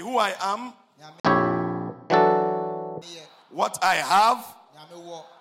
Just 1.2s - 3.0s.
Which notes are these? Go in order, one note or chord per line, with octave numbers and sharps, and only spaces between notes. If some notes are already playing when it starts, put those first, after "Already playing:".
A#1 F2 E4 G4 C#5 E5
E3 F#3 D4 F#4 A4